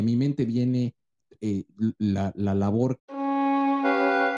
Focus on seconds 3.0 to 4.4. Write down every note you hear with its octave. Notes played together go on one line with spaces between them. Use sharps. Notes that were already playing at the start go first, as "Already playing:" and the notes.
C#4
G4 B4 F5